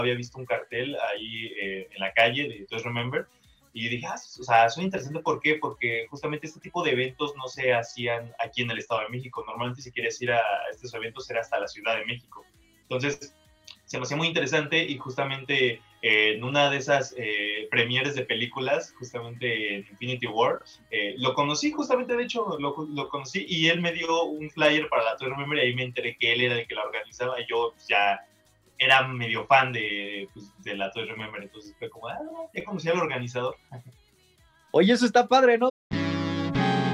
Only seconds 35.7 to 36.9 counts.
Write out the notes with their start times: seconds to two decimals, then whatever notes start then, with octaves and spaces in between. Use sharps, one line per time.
35.92 G2 E3 C#4
36.55 C3 F3 F#3 A3 G#4 G5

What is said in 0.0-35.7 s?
había visto un cartel ahí en la calle de Just Remember y dije, ah, o sea, son interesante, ¿por qué? Porque justamente este tipo de eventos no se hacían aquí en el Estado de México. Normalmente si quieres ir a estos eventos era hasta la Ciudad de México. Entonces, se me hacía muy interesante y justamente eh, en una de esas eh, premieres de películas, justamente en Infinity War, eh, lo conocí justamente, de hecho, lo, lo, conocí y él me dio un flyer para la Tour Memory y ahí me enteré que él era el que la organizaba y yo pues, ya era medio fan de, pues, de la Toy Remember, entonces fue como, ah, ya conocí al organizador. Oye, eso está padre, ¿no?